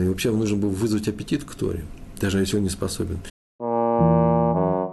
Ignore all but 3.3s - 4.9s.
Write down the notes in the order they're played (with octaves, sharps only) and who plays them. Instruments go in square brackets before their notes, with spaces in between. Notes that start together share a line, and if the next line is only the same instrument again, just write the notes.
[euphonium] A#2
[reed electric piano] E2 E3
[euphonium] F#2